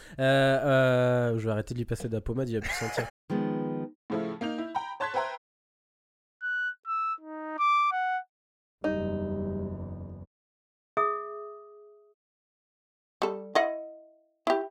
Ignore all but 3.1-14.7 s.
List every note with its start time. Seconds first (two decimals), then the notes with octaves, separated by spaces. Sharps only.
3.30 D#3 F3 G#3 B3
4.10 A2 C#3 F3 A3 E4
4.41 A#3 D#4 G6 F7
4.58 E4
4.75 G5 A#5 B5
5.00 C#5 A5 C6 F#6 G#6 B6
5.14 B4 C5 E5 G5 A#5 C6
6.42 F#6
6.87 E6
7.21 D#4
7.59 D6
7.92 F#5
8.84 F#1 E2 G3 D#4
10.97 G#4 E5 D#6
13.22 G3 A4
13.55 E4 D#5 F#5
14.47 E4 G4